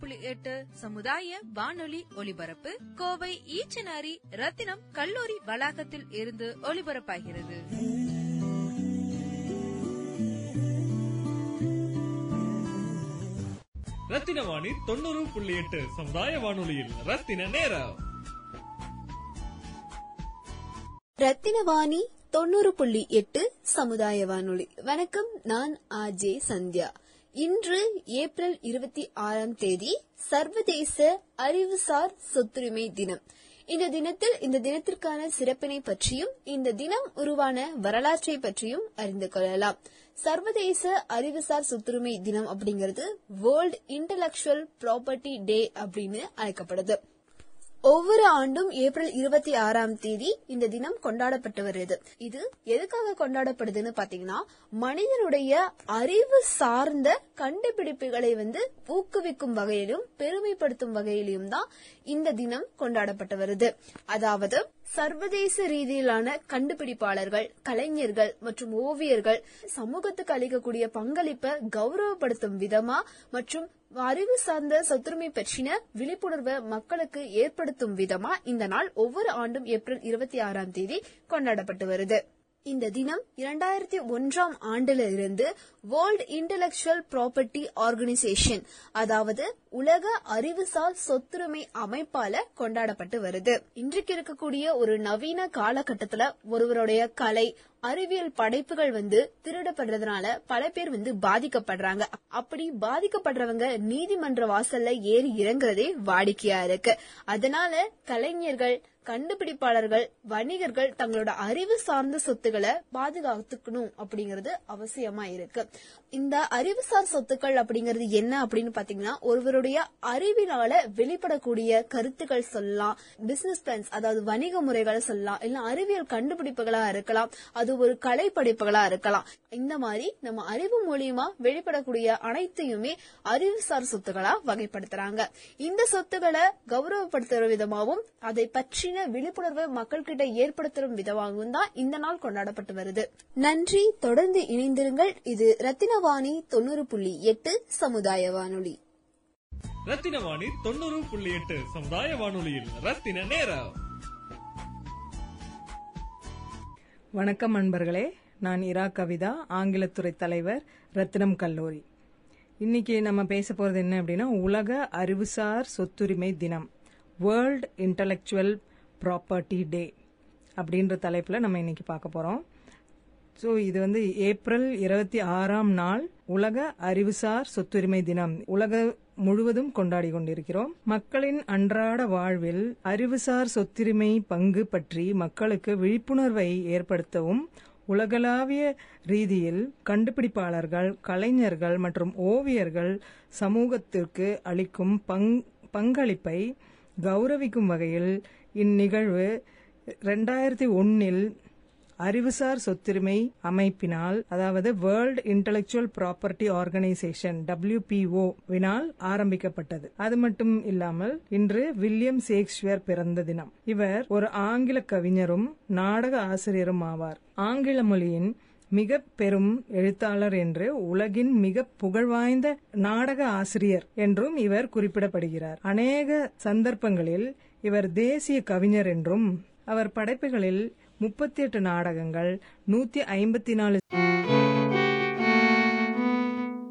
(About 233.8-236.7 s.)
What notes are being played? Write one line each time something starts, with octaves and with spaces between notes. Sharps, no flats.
F3 F#4
C#3 A3 B4
F#4 G4
A3 A#3 F#4
B3